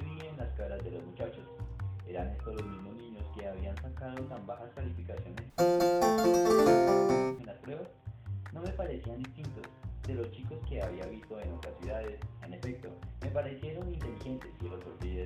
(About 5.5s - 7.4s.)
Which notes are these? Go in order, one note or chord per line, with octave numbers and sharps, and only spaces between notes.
F3 F5
F3 F5
A3 G5
F5
F3
C5
A3 G4
D4
C3 F4
G3
C3